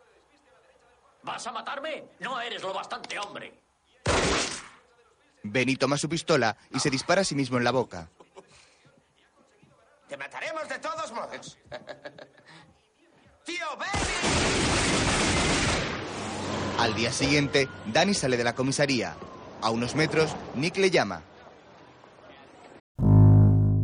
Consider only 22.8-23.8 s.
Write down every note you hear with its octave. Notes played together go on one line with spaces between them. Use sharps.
G#1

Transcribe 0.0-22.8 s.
¿Vas a matarme? No eres lo bastante hombre. Benny toma su pistola y se dispara a sí mismo en la boca. Te mataremos de todos modos. ¡Tío Benny! Al día siguiente, Danny sale de la comisaría. A unos metros, Nick le llama.